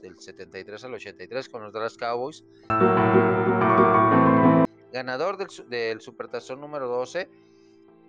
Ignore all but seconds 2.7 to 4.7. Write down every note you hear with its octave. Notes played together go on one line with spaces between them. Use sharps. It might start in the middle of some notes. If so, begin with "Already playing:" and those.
Already playing: A2 E6
F#3 A#3
A2
F#3 A#3
A2
F#3 A#3
A2 D6
C#6
F#3 A#3 D6
A2 C#6
E3 A3 C4
A2 C6
B5
E3 A3 C4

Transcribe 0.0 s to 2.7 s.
del 73 al 83, con los Dallas Cowboys.